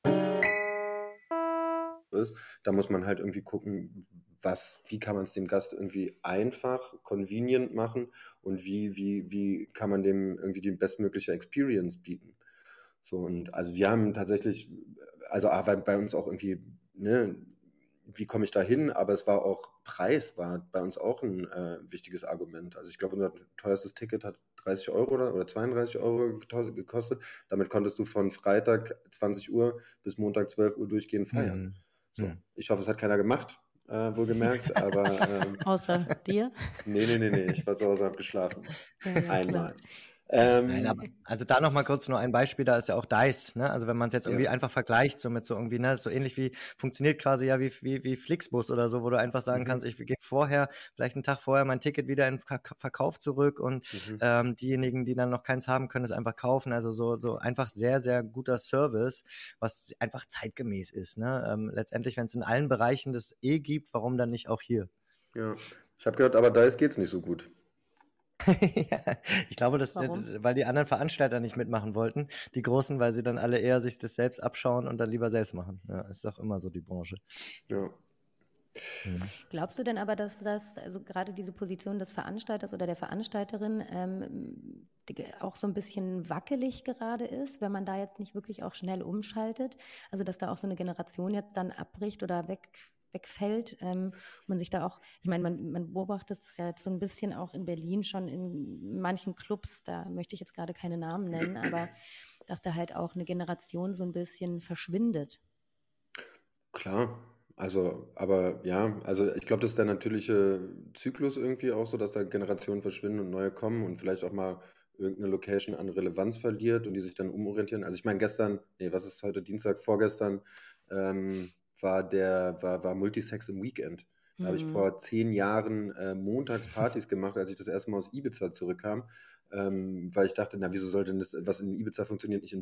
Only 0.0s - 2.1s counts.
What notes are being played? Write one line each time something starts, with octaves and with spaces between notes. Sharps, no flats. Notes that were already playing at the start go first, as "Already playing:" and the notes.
C#3 F#3 G3 D#4
G#3 B6 C#7 D#7
E4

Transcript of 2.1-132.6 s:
ist, dann muss man halt irgendwie gucken, was, wie kann man es dem Gast irgendwie einfach, convenient machen und wie, wie, wie kann man dem irgendwie die bestmögliche Experience bieten. So, und also wir haben tatsächlich, also bei uns auch irgendwie, ne, wie komme ich da hin? Aber es war auch Preis, war bei uns auch ein äh, wichtiges Argument. Also ich glaube, unser teuerstes Ticket hat 30 Euro oder, oder 32 Euro gekostet. Damit konntest du von Freitag 20 Uhr bis Montag 12 Uhr durchgehend feiern. Mhm. So. Mhm. Ich hoffe, es hat keiner gemacht, äh, wohlgemerkt, aber. Ähm, Außer dir? Nee, nee, nee, nee. Ich war zu Hause, hab geschlafen. Ja, ja, Einmal. Klar. Ähm, Nein, aber, also da noch mal kurz nur ein Beispiel, da ist ja auch Dice, ne? Also wenn man es jetzt irgendwie ja. einfach vergleicht, so mit so irgendwie, ne, so ähnlich wie funktioniert quasi ja wie, wie, wie Flixbus oder so, wo du einfach sagen mhm. kannst, ich gehe vorher, vielleicht einen Tag vorher mein Ticket wieder in Verkauf zurück und mhm. ähm, diejenigen, die dann noch keins haben, können es einfach kaufen. Also so, so einfach sehr, sehr guter Service, was einfach zeitgemäß ist. Ne? Ähm, letztendlich, wenn es in allen Bereichen das eh gibt, warum dann nicht auch hier? Ja, ich habe gehört, aber Dice geht's nicht so gut. ich glaube, dass, weil die anderen Veranstalter nicht mitmachen wollten, die Großen, weil sie dann alle eher sich das selbst abschauen und dann lieber selbst machen. Ja, ist doch immer so die Branche. Ja. Mhm. Glaubst du denn aber, dass das, also gerade diese Position des Veranstalters oder der Veranstalterin ähm, auch so ein bisschen wackelig gerade ist, wenn man da jetzt nicht wirklich auch schnell umschaltet? Also dass da auch so eine Generation jetzt dann abbricht oder weg, wegfällt. Ähm, man sich da auch, ich meine, man, man beobachtet das ja jetzt so ein bisschen auch in Berlin schon in manchen Clubs, da möchte ich jetzt gerade keine Namen nennen, aber dass da halt auch eine Generation so ein bisschen verschwindet. Klar, also, aber ja, also ich glaube, das ist der natürliche Zyklus irgendwie auch so, dass da Generationen verschwinden und neue kommen und vielleicht auch mal irgendeine Location an Relevanz verliert und die sich dann umorientieren. Also ich meine, gestern, nee, was ist heute Dienstag, vorgestern, ähm, war der, war, war Multisex im Weekend. Da mhm. habe ich vor zehn Jahren äh, Montagspartys gemacht, als ich das erste Mal aus Ibiza zurückkam, ähm, weil ich dachte, na, wieso sollte denn das, was in Ibiza funktioniert, nicht in